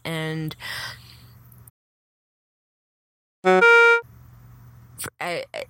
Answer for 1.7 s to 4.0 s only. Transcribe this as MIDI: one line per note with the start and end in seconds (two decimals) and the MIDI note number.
3.46 3.58 54
3.62 3.95 70